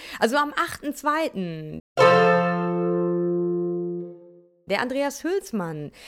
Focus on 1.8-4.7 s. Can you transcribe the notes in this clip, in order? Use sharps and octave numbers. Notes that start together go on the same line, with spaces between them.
F3 A4 C5 F5